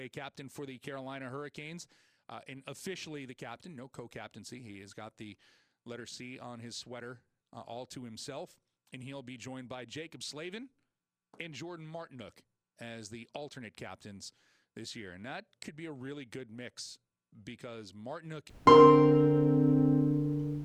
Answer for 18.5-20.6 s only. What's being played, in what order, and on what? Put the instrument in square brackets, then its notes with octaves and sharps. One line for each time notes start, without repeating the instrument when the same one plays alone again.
[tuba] D3 [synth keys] C4 [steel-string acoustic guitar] A#4 [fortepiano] C6